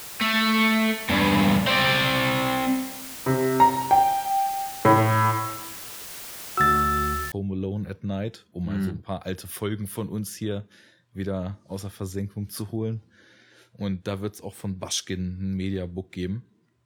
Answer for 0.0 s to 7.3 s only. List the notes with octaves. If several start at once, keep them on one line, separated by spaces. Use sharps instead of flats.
A3
E2 G2
C4 D5
C3
A#5
G5
A2
D2 F#4 E6 A6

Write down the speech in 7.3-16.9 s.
Home Alone at Night, um mal so ein paar alte Folgen von uns hier wieder außer Versenkung zu holen. Und da wird's auch von Baschkin ein Mediabook geben.